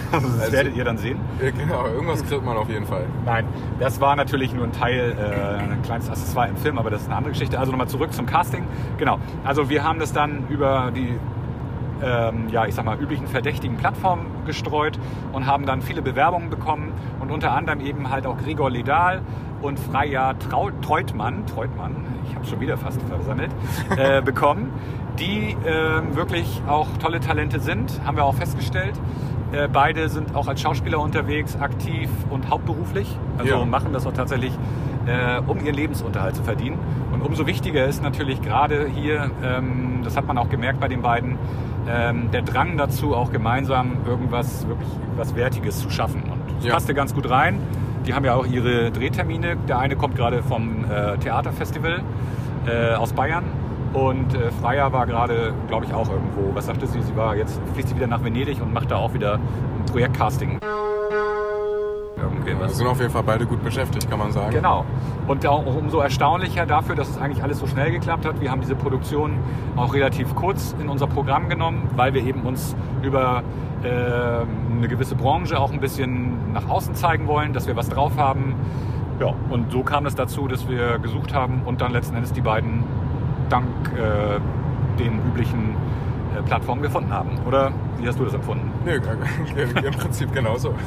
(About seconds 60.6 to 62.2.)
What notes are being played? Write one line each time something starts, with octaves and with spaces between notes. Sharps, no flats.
G#3
G#3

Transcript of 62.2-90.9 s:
irgendwie. Wir Was. sind auf jeden Fall beide gut beschäftigt, kann man sagen. Genau. Und auch umso erstaunlicher dafür, dass es eigentlich alles so schnell geklappt hat. Wir haben diese Produktion auch relativ kurz in unser Programm genommen, weil wir eben uns über äh, eine gewisse Branche auch ein bisschen nach außen zeigen wollen, dass wir was drauf haben. Ja, und so kam es dazu, dass wir gesucht haben und dann letzten Endes die beiden dank äh, den üblichen äh, Plattformen gefunden haben. Oder wie hast du das empfunden? Nö, äh, im Prinzip genauso.